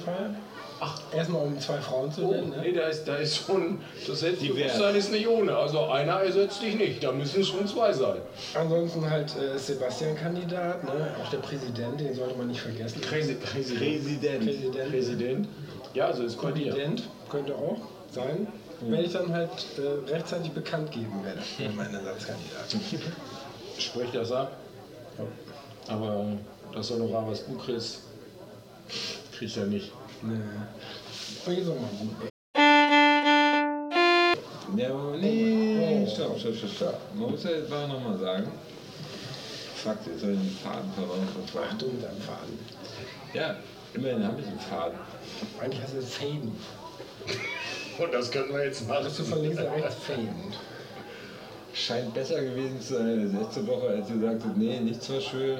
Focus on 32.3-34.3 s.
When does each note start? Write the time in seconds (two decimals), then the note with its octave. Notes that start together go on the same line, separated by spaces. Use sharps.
32.56 D4
32.90 D4
33.24 D4
33.93 F4